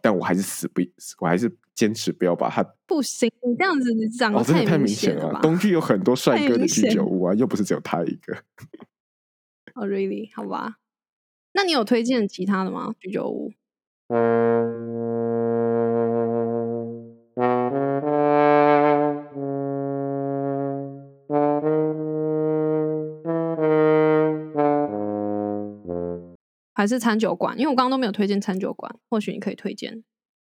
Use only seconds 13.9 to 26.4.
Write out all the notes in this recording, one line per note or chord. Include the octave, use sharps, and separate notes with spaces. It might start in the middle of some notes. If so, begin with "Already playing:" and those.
A#2
A#2
B2
C#3
D3
C#3
D3
D#3
D#3
E3
D#3
D3
G#2
F2